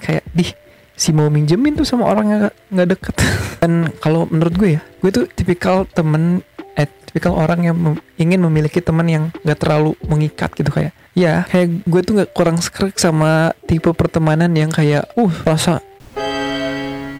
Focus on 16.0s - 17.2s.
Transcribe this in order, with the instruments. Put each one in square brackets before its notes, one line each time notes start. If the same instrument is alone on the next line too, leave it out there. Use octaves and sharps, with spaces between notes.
[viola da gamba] C#3 C#4 [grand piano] G#4 [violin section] C5 E5 G6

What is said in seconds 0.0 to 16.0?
kayak di si mau minjemin tuh sama orang yang nggak deket. Dan kalau menurut gue ya gue tuh tipikal temen eh tipikal orang yang mem ingin memiliki teman yang nggak terlalu mengikat gitu kayak ya kayak gue tuh nggak kurang skrek sama tipe pertemanan yang kayak uh rasa